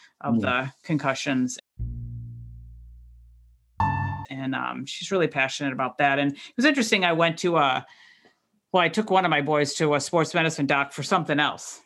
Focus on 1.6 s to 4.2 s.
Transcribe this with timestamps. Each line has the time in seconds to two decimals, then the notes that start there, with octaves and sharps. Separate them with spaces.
1.79 A#1
3.80 G2 C#3 A5